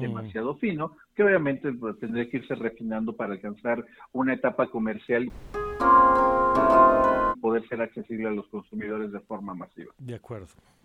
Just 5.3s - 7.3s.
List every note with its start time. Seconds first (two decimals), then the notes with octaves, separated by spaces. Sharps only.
5.54 G#4
5.80 A#3 C4 C#4 F4
6.15 C4 A#4
6.55 C3 E3 A3 C#4
6.70 D#3 A3 F4 D#5
7.04 B4 C5